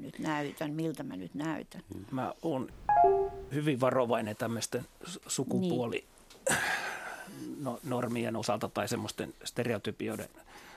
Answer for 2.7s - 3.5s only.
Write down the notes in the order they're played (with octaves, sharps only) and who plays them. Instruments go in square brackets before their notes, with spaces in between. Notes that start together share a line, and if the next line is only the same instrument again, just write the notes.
[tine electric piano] G#5
F5
G4